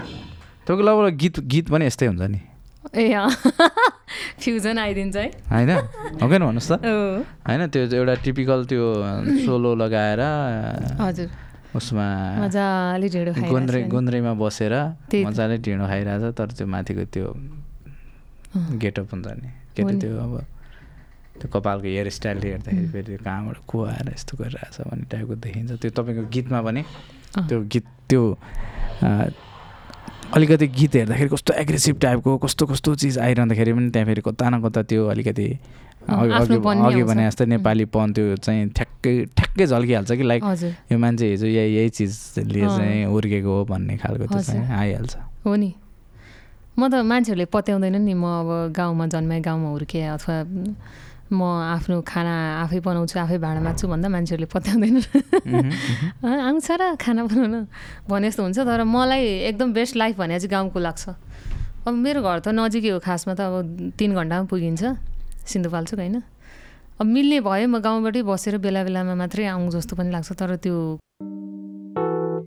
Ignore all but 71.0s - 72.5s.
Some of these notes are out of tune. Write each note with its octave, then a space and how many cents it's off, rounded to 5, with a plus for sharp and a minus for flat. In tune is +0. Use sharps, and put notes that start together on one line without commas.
G3 +0 D#4 -40
E3 +10 F#4 +0 A4 +0